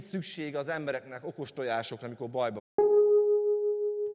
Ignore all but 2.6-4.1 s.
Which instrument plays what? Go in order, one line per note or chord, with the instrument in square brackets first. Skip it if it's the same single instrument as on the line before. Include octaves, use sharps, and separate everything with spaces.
[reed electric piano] G#4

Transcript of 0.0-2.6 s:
szüksége az embereknek okos tojásokra, amikor bajba